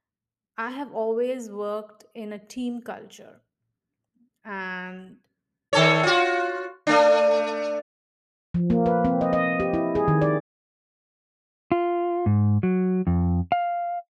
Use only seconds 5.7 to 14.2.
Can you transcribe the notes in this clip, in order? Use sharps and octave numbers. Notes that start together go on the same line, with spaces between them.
D#3 A4 C#5
F4 F#4
A3 D4
F3
A#3
B4
C4
D#5
D#5
G4
E4
G#4
D#3
D5
F4
G#2
F#3
F2
F5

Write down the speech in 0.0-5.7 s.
I have always worked in a team culture. And